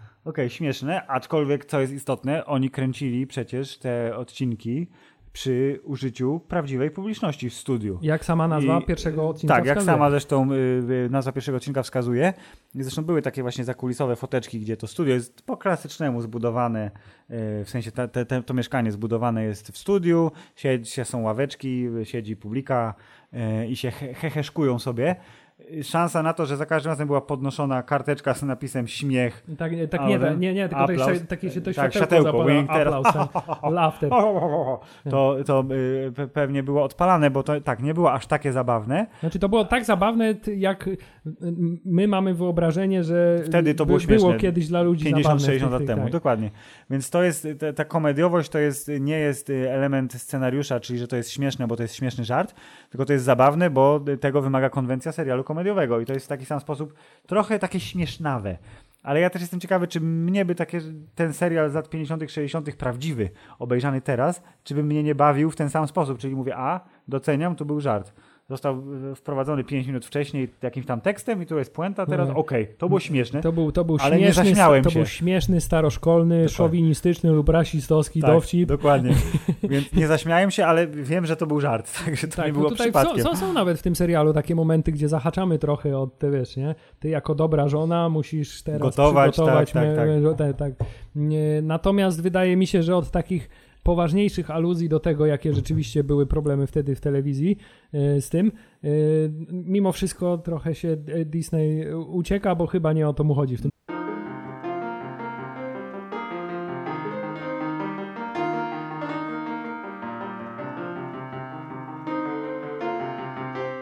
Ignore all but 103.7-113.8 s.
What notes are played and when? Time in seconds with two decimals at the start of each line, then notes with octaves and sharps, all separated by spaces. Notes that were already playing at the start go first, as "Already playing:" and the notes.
103.88 F3 D#4
104.07 G#3
104.26 C3
104.45 C3
104.63 F3 F4
104.82 A#3
105.01 C3
105.19 A#3
105.38 C3
105.56 C4
105.75 G3
105.93 G3
106.12 A#3 G#4
106.31 F3
106.49 F3
106.68 C3
106.86 D#3 G#4
107.05 G#3
107.11 C5
107.23 D#3
107.36 D#4
107.42 C4
107.60 D#3
107.80 G3
107.98 G3
108.16 A#3
108.35 D#3 F4
108.53 A#3
108.72 D#3
108.91 D#3
109.01 D4
109.09 D#3 D#4
109.28 A#3
109.46 A#3
109.64 A#3
109.83 G3
110.02 A#2
110.21 G3
110.40 A#2
110.58 C3 D4
110.77 F3
110.96 C3
111.13 C3
111.32 C3
111.51 D#3
111.70 C3
111.88 D#3
112.07 C4 D#4
112.25 D3
112.44 C4
112.63 D3
112.81 A#3 F4
113.00 C3
113.18 C3
113.37 C3
113.55 C4 G4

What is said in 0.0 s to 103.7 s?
okej, okay, śmieszne, aczkolwiek co jest istotne, oni kręcili przecież te odcinki przy użyciu prawdziwej publiczności w studiu. Jak sama nazwa I, pierwszego odcinka Tak, wskazuje. jak sama zresztą y, y, nazwa pierwszego odcinka wskazuje. Zresztą były takie właśnie zakulisowe foteczki, gdzie to studio jest po klasycznemu zbudowane, y, w sensie te, te, to mieszkanie zbudowane jest w studiu, siedzi, są ławeczki, siedzi publika i się he, heheszkują sobie szansa na to, że za każdym razem była podnoszona karteczka z napisem śmiech. Tak, tak nie, nie, nie, tylko aplauz. takie się to tak, światełko, aplauz, laughter. To, to y, pewnie było odpalane, bo to tak, nie było aż takie zabawne. Znaczy to było tak zabawne, jak my mamy wyobrażenie, że wtedy to było, by, było kiedyś dla ludzi 50-60 lat temu, tak. dokładnie. Więc to jest, ta, ta komediowość to jest, nie jest y, element scenariusza, czyli że to jest śmieszne, bo to jest śmieszny żart, tylko to jest zabawne, bo tego wymaga konwencja serialu komediowego i to jest w taki sam sposób trochę takie śmiesznawe. Ale ja też jestem ciekawy, czy mnie by takie, ten serial z lat 50., 60., prawdziwy, obejrzany teraz, czy by mnie nie bawił w ten sam sposób. Czyli mówię, a, doceniam, to był żart został wprowadzony 5 minut wcześniej jakimś tam tekstem i tu jest puenta, teraz no. okej, okay, to było śmieszne, to był, to był ale śmieszny, nie zaśmiałem to się. był śmieszny, staroszkolny, dokładnie. szowinistyczny lub rasistowski tak, dowcip. dokładnie. Więc nie zaśmiałem się, ale wiem, że to był żart, także to tak, nie było tutaj przypadkiem. Są, są, nawet w tym serialu takie momenty, gdzie zahaczamy trochę od te, wiesz, nie? Ty jako dobra żona musisz teraz gotować, przygotować. Tak, tak. tak, tak. Natomiast wydaje mi się, że od takich poważniejszych aluzji do tego, jakie rzeczywiście były problemy wtedy w telewizji e, z tym. E, mimo wszystko trochę się Disney ucieka, bo chyba nie o to mu chodzi w tym